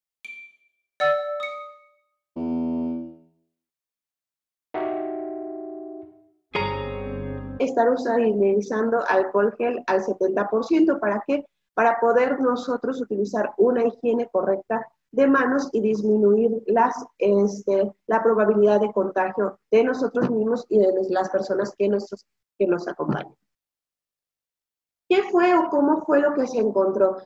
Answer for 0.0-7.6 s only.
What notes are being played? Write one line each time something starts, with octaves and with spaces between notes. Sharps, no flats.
D7
D5 F#5 E6 A6
D#6 C#7
E2
D#4 F#4 G4 E5
G1 C4 G#4 C#5 A#5